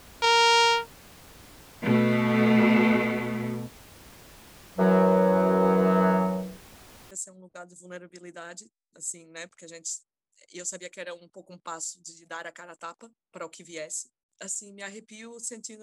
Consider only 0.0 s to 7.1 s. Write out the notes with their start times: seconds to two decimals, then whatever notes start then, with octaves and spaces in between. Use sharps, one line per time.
0.23 A#4
1.84 B2 A3
4.78 F#2 E3 F#3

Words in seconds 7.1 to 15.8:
ia ser um lugar de vulnerabilidade, assim, né? Porque a gente eu sabia que era um pouco um passo de dar a cara a tapa para o que viesse. Assim, me arrepio sentindo